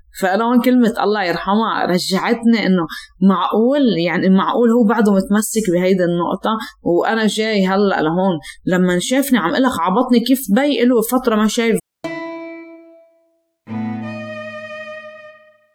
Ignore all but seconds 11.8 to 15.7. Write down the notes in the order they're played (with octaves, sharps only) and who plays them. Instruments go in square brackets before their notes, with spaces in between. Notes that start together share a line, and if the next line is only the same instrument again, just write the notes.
[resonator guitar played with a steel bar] E4
[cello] A2 B3
D#5